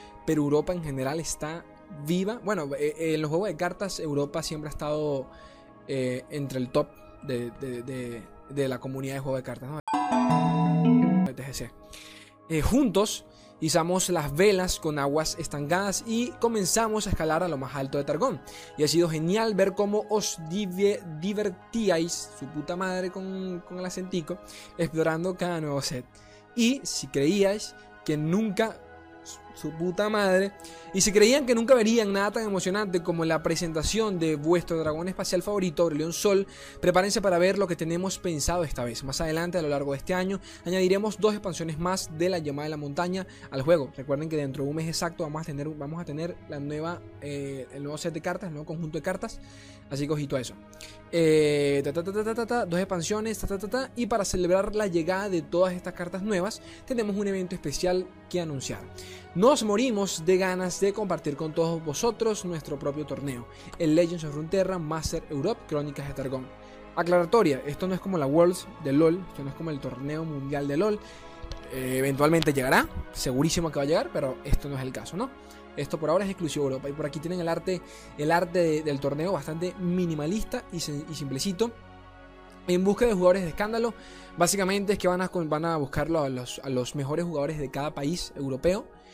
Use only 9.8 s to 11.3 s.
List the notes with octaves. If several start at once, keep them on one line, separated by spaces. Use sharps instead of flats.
A5
D4 F#5 B5
B3 E5 A5
E3 F#5 B5
E3
E3
B3
F#3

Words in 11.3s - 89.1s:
de TGC. Eh, juntos izamos las velas con aguas estancadas y comenzamos a escalar a lo más alto de Targón. Y ha sido genial ver cómo os divertíais, su puta madre con, con el acentico, explorando cada nuevo set. Y si creíais que nunca su puta madre. Y si creían que nunca verían nada tan emocionante como la presentación de vuestro dragón espacial favorito, León Sol, prepárense para ver lo que tenemos pensado esta vez. Más adelante, a lo largo de este año, añadiremos dos expansiones más de la llamada de la montaña al juego. Recuerden que dentro de un mes exacto vamos a tener, vamos a tener la nueva, eh, el nuevo set de cartas, el nuevo conjunto de cartas. Así que ojito a eso. Eh, dos expansiones, y para celebrar la llegada de todas estas cartas nuevas, tenemos un evento especial que anunciar. Nos morimos de ganas de compartir con todos vosotros nuestro propio torneo, el Legends of Runeterra Master Europe Crónicas de Targón. Aclaratoria, esto no es como la Worlds de LOL, esto no es como el torneo mundial de LOL. Eh, eventualmente llegará, segurísimo que va a llegar, pero esto no es el caso, ¿no? Esto por ahora es exclusivo Europa. Y por aquí tienen el arte, el arte del torneo bastante minimalista y, y simplecito en busca de jugadores de escándalo, básicamente es que van a, van a buscarlo a los, a los mejores jugadores de cada país europeo.